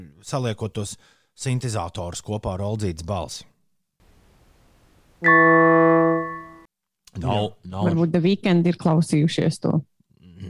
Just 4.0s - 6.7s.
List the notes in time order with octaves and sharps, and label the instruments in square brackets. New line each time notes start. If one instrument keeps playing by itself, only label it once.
[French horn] E3 [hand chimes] C#6 A6 B6